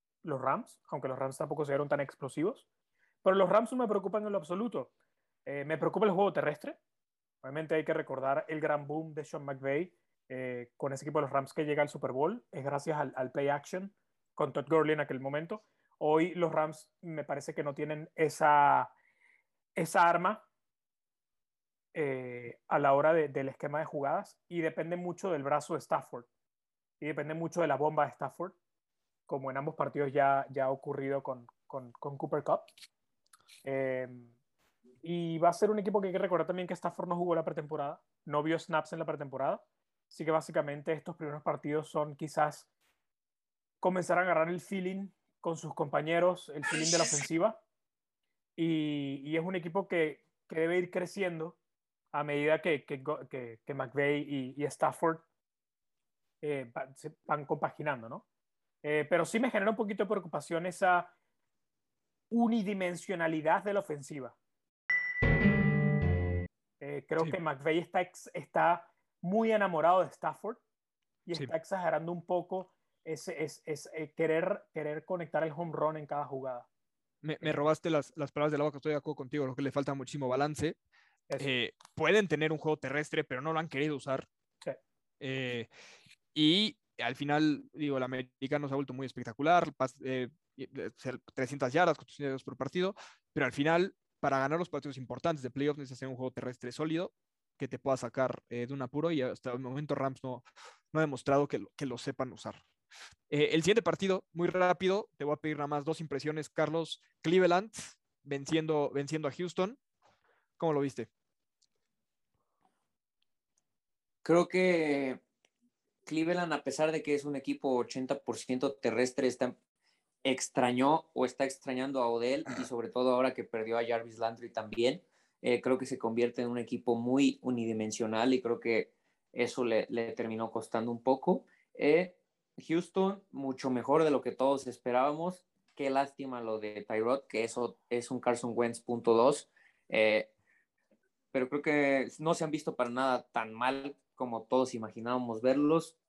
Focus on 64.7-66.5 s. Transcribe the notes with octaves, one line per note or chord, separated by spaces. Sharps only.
B6
E1 D#2
D3 G3 G#3
F2